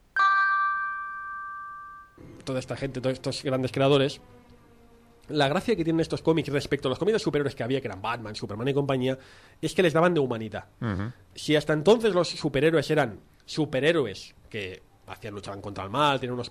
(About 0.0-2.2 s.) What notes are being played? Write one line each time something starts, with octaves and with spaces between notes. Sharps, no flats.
D6 G6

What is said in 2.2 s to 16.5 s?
toda esta gente, todos estos grandes creadores, la gracia que tienen estos cómics respecto a los cómics de superhéroes que había, que eran Batman, Superman y compañía, es que les daban de humanidad. Si hasta entonces los superhéroes eran superhéroes que hacían luchaban contra el mal, tenían unos